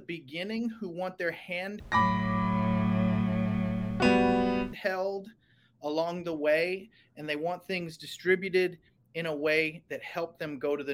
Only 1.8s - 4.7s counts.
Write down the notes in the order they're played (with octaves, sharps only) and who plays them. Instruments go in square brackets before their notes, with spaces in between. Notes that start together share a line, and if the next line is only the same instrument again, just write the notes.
[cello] A2 F#3 [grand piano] B5 D6 A#6
[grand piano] G3 B3 F#4